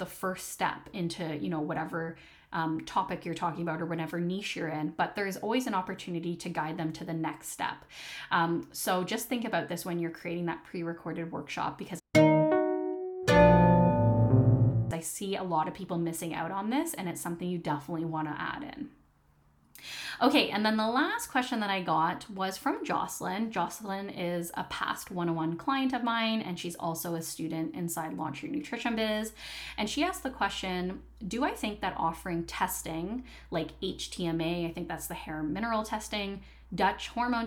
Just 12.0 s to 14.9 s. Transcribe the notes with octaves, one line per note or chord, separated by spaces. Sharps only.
D#3 D#4
F#4
B1 F3 B3 D4
A#1 A2
C3